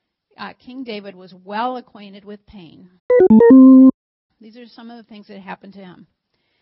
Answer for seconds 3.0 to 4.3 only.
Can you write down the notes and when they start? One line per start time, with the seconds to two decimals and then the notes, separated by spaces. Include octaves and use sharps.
3.10 B4
3.20 F#4
3.30 A3
3.40 A#4
3.50 C4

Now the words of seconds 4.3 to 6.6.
These are some of the things that happened to him.